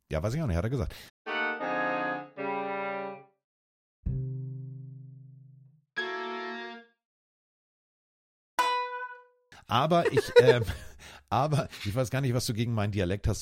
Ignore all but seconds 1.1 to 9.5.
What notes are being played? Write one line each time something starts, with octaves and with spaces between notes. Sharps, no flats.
A3 A#3 D#4 G4 A4 F#5
D3 F3 C4 D#4 G#4 G#5
C#3 G3
C3 D#3
A#3 E4 F#4 A4 G#6
B4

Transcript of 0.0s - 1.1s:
Ja, weiß ich auch nicht, hat er gesagt.